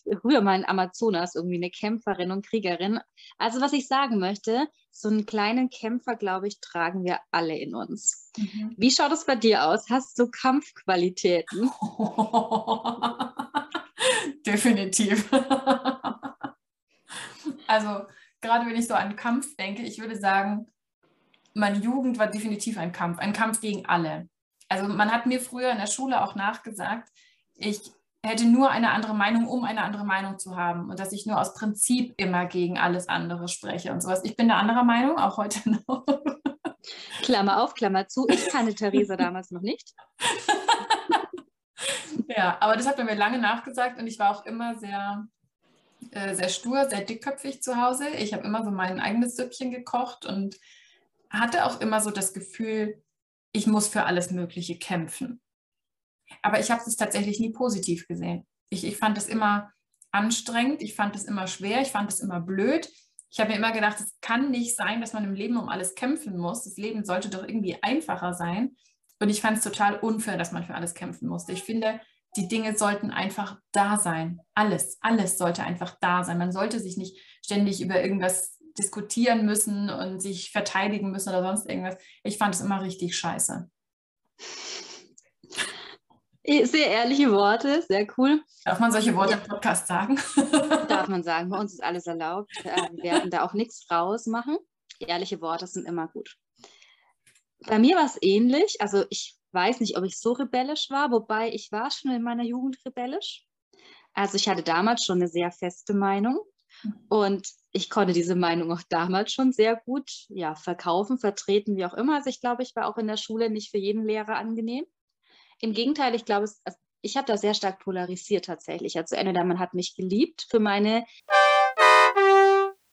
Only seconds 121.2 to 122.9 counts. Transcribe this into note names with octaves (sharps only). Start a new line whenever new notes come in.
C5 D5 G5
F#4 A4 C5 D#5 B5
G4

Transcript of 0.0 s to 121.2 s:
früher mal in Amazonas irgendwie eine Kämpferin und Kriegerin. Also was ich sagen möchte, so einen kleinen Kämpfer, glaube ich, tragen wir alle in uns. Mhm. Wie schaut es bei dir aus? Hast du Kampfqualitäten? Definitiv. also gerade wenn ich so an Kampf denke, ich würde sagen, meine Jugend war definitiv ein Kampf, ein Kampf gegen alle. Also man hat mir früher in der Schule auch nachgesagt, ich hätte nur eine andere Meinung, um eine andere Meinung zu haben und dass ich nur aus Prinzip immer gegen alles andere spreche und sowas. Ich bin der anderer Meinung, auch heute noch. Klammer auf, Klammer zu. Ich kannte Theresa damals noch nicht. ja, aber das hat man mir lange nachgesagt und ich war auch immer sehr, äh, sehr stur, sehr dickköpfig zu Hause. Ich habe immer so mein eigenes Süppchen gekocht und hatte auch immer so das Gefühl, ich muss für alles Mögliche kämpfen. Aber ich habe es tatsächlich nie positiv gesehen. Ich, ich fand es immer anstrengend, ich fand es immer schwer, ich fand es immer blöd. Ich habe mir immer gedacht, es kann nicht sein, dass man im Leben um alles kämpfen muss. Das Leben sollte doch irgendwie einfacher sein. Und ich fand es total unfair, dass man für alles kämpfen musste. Ich finde, die Dinge sollten einfach da sein. Alles, alles sollte einfach da sein. Man sollte sich nicht ständig über irgendwas diskutieren müssen und sich verteidigen müssen oder sonst irgendwas. Ich fand es immer richtig scheiße. Sehr ehrliche Worte, sehr cool. Darf man solche Worte im Podcast sagen? Darf man sagen. Bei uns ist alles erlaubt. Äh, wir werden da auch nichts rausmachen. Ehrliche Worte sind immer gut. Bei mir war es ähnlich. Also ich weiß nicht, ob ich so rebellisch war, wobei ich war schon in meiner Jugend rebellisch. Also ich hatte damals schon eine sehr feste Meinung und ich konnte diese Meinung auch damals schon sehr gut ja, verkaufen, vertreten, wie auch immer. Also ich glaube, ich war auch in der Schule nicht für jeden Lehrer angenehm. Im Gegenteil, ich glaube, also ich habe da sehr stark polarisiert tatsächlich. Also entweder man hat mich geliebt für meine